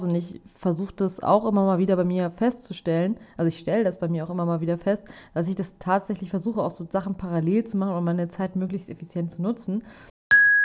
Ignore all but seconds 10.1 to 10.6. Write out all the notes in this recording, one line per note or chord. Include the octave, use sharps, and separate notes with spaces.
G#6